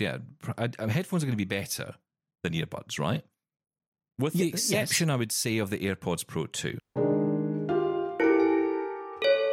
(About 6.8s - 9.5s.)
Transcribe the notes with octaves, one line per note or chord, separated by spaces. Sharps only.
D#3 G#3 D4
F4 G4 F5
E4 G4 A4 A#4 A5 D7
G#5
A4 C#5